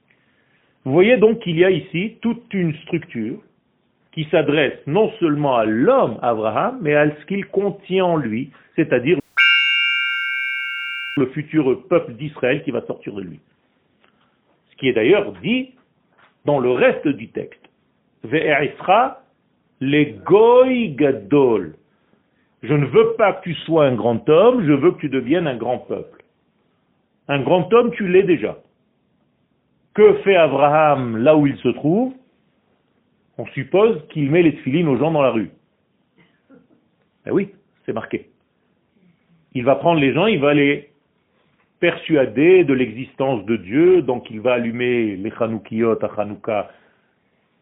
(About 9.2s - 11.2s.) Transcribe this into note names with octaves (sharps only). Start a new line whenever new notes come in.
F6 G6 C#7 D7 E7 F7